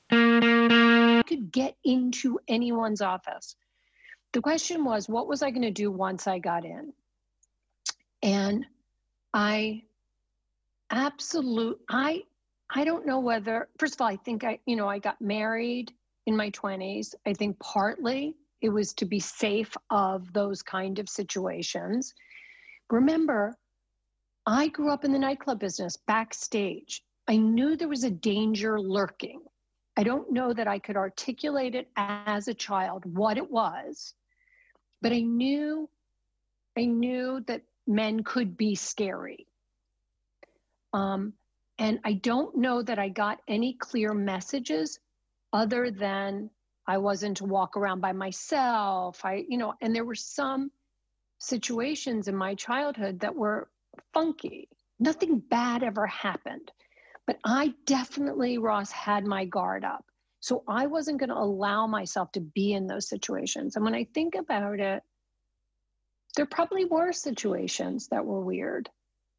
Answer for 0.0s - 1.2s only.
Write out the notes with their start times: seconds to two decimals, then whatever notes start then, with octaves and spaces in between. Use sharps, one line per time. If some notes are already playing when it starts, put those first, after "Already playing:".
0.12 A#3
0.42 A#3
0.70 A#3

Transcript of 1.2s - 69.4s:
could get into anyone's office. The question was, what was I going to do once I got in? And I absolute, I, I don't know whether, first of all, I think I, you know, I got married in my 20s. I think partly it was to be safe of those kind of situations. Remember, I grew up in the nightclub business backstage. I knew there was a danger lurking. I don't know that I could articulate it as a child what it was, but I knew I knew that men could be scary. Um, and I don't know that I got any clear messages other than I wasn't to walk around by myself. I, you know, and there were some situations in my childhood that were funky. Nothing bad ever happened. But I definitely, Ross, had my guard up. So I wasn't going to allow myself to be in those situations. And when I think about it, there probably were situations that were weird.